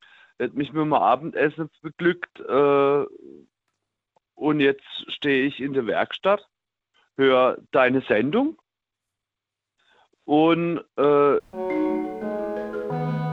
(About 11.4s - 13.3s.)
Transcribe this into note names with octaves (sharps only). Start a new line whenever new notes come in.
F#3 A3
D#4
A3
A4
G#3 A3
E4
B4
G#4
D#3 B3
A3